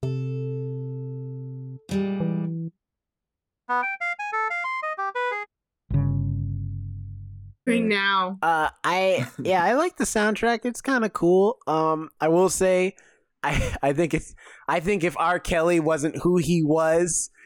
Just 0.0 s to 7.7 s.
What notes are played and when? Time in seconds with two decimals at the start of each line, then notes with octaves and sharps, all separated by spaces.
0.03 C3 A4
1.89 A#2 G3 G#3
2.20 E3
3.69 B3
3.82 G5
4.01 F5
4.19 G#5
4.33 A4
4.50 F5
4.64 C6
4.83 D#5
4.98 G4
5.15 B4
5.31 G#4
5.90 G1 C#3